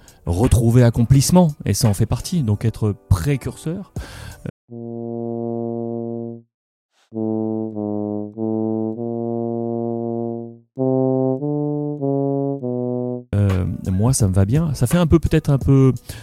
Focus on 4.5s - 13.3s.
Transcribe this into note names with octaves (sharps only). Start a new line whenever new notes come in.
A#2
A2
G#2
A2
A#2
C3
D3
C#3
B2